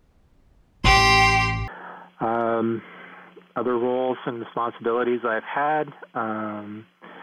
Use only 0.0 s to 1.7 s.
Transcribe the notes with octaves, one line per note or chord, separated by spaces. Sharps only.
A1 G4 C6